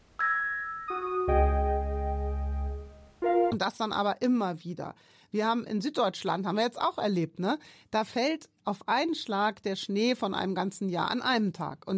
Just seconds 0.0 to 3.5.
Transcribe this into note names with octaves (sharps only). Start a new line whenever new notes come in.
E6 G#6 A#6
F#4 D#6
C#2 G#4 D#5 G5
F4 A#4 F5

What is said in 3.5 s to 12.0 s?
und das dann aber immer wieder. Wir haben in Süddeutschland, haben wir jetzt auch erlebt, ne? Da fällt auf einen Schlag der Schnee von einem ganzen Jahr an einem Tag und